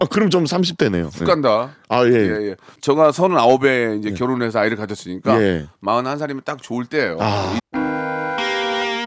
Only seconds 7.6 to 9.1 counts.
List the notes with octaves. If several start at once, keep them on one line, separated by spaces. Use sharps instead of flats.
D#3 C4 D#4 B4 F5 G5
A#3 G4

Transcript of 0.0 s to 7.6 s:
아, 그럼 좀 30대네요. 훅 간다. 아, 예. 예, 예. 제가 39에 이제 결혼해서 아이를 가졌으니까 예. 41살이면 딱 좋을 때예요. 아.